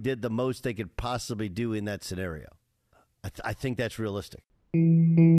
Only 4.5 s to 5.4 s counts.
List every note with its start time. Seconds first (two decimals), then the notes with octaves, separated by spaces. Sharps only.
4.74 E3
5.17 E3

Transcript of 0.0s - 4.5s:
did the most they could possibly do in that scenario. I, th- I, think that's realistic.